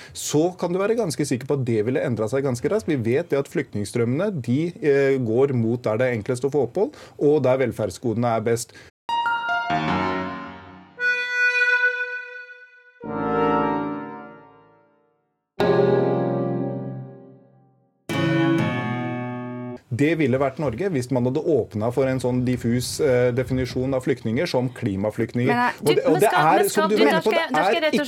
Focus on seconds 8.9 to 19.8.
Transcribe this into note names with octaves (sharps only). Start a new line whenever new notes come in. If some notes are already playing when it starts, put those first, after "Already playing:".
A#5
F6
F5
D#2
F#2
B4
A1 D3 A#4
C3 F3 G3 G#3 A#3 C#4 G4
C#3 E3
B2